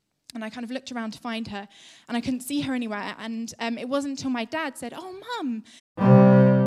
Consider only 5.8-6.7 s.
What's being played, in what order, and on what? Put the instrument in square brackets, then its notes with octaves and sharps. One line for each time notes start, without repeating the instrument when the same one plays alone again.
[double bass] C3 G3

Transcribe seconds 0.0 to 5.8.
and I kind of looked around to find her, and I couldn't see her anywhere. And um, it wasn't until my dad said, Oh, mum,